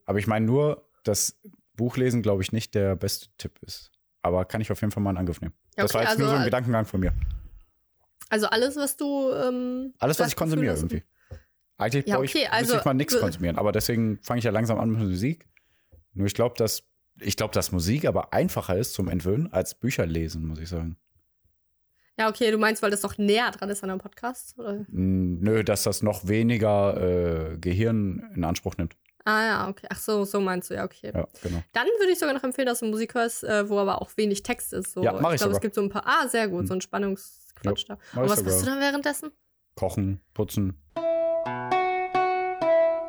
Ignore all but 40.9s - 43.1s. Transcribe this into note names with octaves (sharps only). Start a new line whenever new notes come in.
E4
B2
F#4
F#4
E4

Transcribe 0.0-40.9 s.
Aber ich meine nur, dass Buchlesen, glaube ich, nicht der beste Tipp ist. Aber kann ich auf jeden Fall mal in Angriff nehmen. Ja, das okay, war jetzt also, nur so ein äh, Gedankengang von mir. Also alles, was du ähm, Alles, was das ich konsumiere irgendwie. Eigentlich Ja, okay, ich, also, ich mal nichts konsumieren. Aber deswegen fange ich ja langsam an mit Musik. Nur ich glaube, dass ich glaube, dass Musik aber einfacher ist zum Entwöhnen als Bücher lesen, muss ich sagen. Ja, okay, du meinst, weil das doch näher dran ist an einem Podcast? Oder? Mm, Nö, dass das noch weniger äh, Gehirn in Anspruch nimmt. Ah ja, okay. Ach so, so meinst du, ja, okay. Ja, genau. Dann würde ich sogar noch empfehlen, dass du Musik hörst, äh, wo aber auch wenig Text ist. So. Ja, mach ich ich glaube, es gibt so ein paar. Ah, sehr gut, so ein Spannungsquatsch da. mach Und was sogar. machst du dann währenddessen? Kochen, putzen.